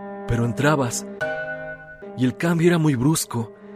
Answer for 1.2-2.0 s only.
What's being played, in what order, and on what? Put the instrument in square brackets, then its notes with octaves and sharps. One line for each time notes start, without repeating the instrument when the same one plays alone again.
[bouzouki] D#3 C4 [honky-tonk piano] F#6